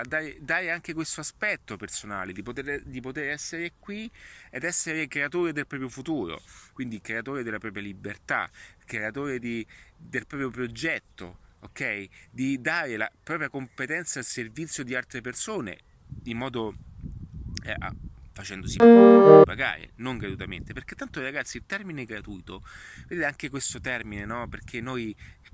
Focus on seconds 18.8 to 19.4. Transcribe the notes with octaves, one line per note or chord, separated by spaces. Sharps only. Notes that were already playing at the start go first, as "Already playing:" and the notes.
Already playing: A#3
G3
D#3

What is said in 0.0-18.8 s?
dare, dare anche questo aspetto personale, di poter, di poter essere qui ed essere creatore del proprio futuro, quindi creatore della propria libertà, creatore di, del proprio progetto, ok? Di dare la propria competenza al servizio di altre persone in modo eh, facendosi